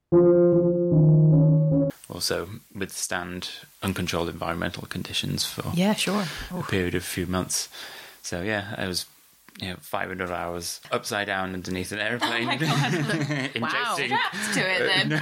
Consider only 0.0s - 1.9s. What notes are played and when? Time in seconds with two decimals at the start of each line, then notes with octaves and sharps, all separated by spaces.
0.12 F3
0.52 F3
0.91 D#3
1.31 C#4
1.71 C#4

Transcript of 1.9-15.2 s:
also withstand uncontrolled environmental conditions for Yeah, sure. a period of a few months. So yeah, I was you know 500 hours upside down underneath an airplane, injecting. Strapped to it then.